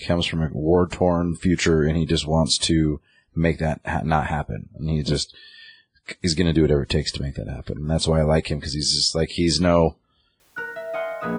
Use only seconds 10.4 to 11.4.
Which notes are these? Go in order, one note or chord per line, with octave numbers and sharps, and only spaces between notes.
A#4 F#6
E5
D#5 F5 F#5 G#5 C6 F6
A#1 A#3 G#4 B4 D#6 E7